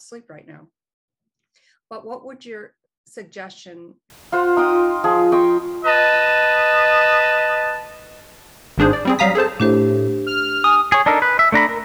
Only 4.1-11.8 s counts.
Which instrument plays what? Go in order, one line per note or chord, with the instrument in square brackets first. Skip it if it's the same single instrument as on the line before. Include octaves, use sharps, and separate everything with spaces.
[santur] F4 C5 F#5
D#4 F4 G5 D#6
F3 G#4
D#5 G5 C6 C#6
[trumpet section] B4 D#5 A5
[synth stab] G#1 G#2 D4 G#4 C5
D5
G3 C4 G#4
F#3 G3 F5 A#5 D#6 B6
G#4 A4 C5 A5
[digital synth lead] A2 [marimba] D4 G4 C5
[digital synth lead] F6
[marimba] G#5 [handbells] D#6
[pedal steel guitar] G#4 C#5
D4 D#4 A4 A#4
B4
E5
A3 D4 A#5 B5
A#4